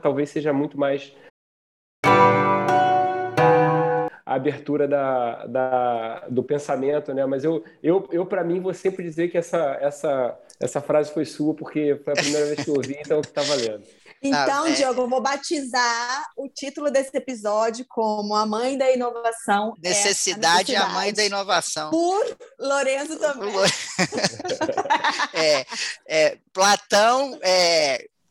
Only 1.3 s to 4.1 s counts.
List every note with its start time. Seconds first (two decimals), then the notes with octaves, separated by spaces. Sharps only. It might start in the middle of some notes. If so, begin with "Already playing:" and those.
2.04 A#2 D3 G3 B4 F#5 C#7
2.68 F#4
3.37 D#3 B4 F#5 G#5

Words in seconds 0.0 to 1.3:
talvez seja muito mais